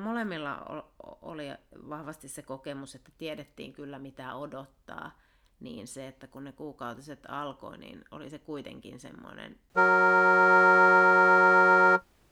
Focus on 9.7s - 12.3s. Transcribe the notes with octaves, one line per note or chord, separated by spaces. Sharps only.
F#3 A#4